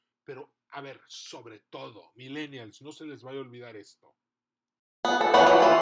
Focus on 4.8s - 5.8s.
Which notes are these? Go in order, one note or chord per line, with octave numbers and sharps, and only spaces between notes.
B3
A4
E3 B3 C#5 F#5
F#3
E3 F4